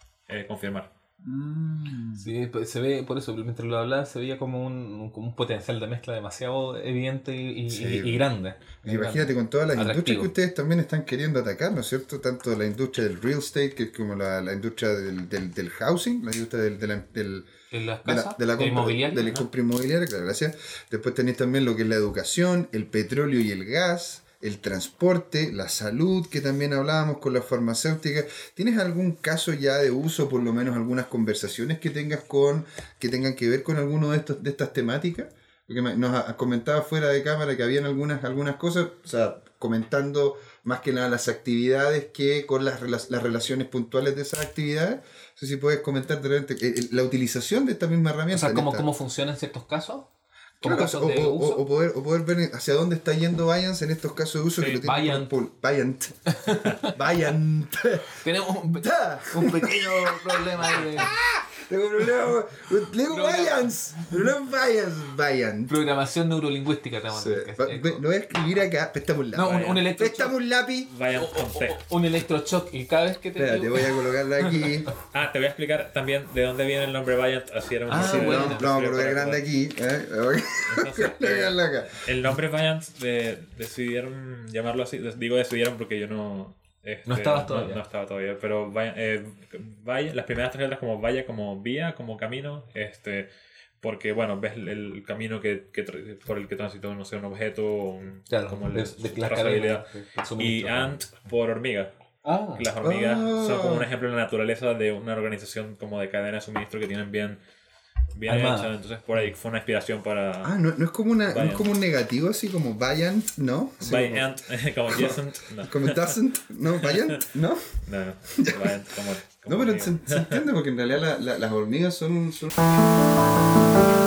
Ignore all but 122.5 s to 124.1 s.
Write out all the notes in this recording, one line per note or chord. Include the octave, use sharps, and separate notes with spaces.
E3
A3
D4
A2
E3
A3
G3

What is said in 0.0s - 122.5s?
eh, confirmar. Sí, pues, se ve, por eso, mientras lo hablaba, se veía como un, como un potencial de mezcla demasiado evidente y, y- Sí. y- y grande. Imagínate con todas las industrias que ustedes también están queriendo atacar, ¿no es cierto? Tanto la industria del real estate, que es como la, la industria del, del, del housing, la industria del, del- En las de la, casas, de la compra, de inmobiliaria, claro, gracias. Después tenéis también lo que es la educación, el petróleo y el gas, el transporte, la salud, que también hablábamos con las farmacéuticas. ¿Tienes algún caso ya de uso, por lo menos algunas conversaciones que tengas con, que tengan que ver con alguno de estos, de estas temáticas? Porque nos comentaba fuera de cámara que habían algunas, algunas cosas, o sea, comentando más que nada las actividades que con las, las relaciones puntuales de esas actividades. No sé si puedes comentar de repente eh, eh, la utilización de esta misma O herramienta. sea, en ¿cómo, cómo funciona en ciertos casos? Claro, o, o- o- poder, o poder ver hacia dónde está yendo Bayance en estos casos de uso Sí, que lo por- Bayant. Bayant. Tenemos un, un pequeño problema ahí de Tengo un problema. Le digo Problema. Bayance. Pero no es Bayance. Bayant. programación neurolingüística. Sí. Va- ve- Lo voy a escribir acá. Préstame un No, lápiz. un, un electrochoc. Préstame un lápiz. Vayan o- con T. un electrochoc y cada vez que te Espérate, voy a colocarla aquí. Ah, te voy a explicar también de dónde viene el nombre Valiant. Así era un Ah, bueno. vamos, lo vamos a colocar grande aquí. ¿eh? Entonces, a colocarla acá. El nombre Valiant de- decidieron llamarlo así. Digo decidieron porque yo no. Este, No estabas todavía. No, estaba todavía. Pero Vaya- eh, Vaya- las primeras tres letras como vaya, como vía, como camino. Este. Porque, bueno, ves el, el camino que, que por el que transitó, no sé, un objeto, un, Claro, como el- de, su de la trazabilidad. Y. Ant por hormiga. Ah, Las hormigas Ah. son como un ejemplo en la naturaleza de una organización como de cadena de suministro que tienen bien, bien Armada. hecha. Entonces por ahí fue una inspiración para Ah, no, no es como una, no es como un negativo así como Bayant, ¿no? Así by como- Ant, como Yesent. No, Como doesn't, no, Bayant, ¿no? no, Bayant, como, como No, pero se, se entiende porque en realidad la- la- las hormigas son un, son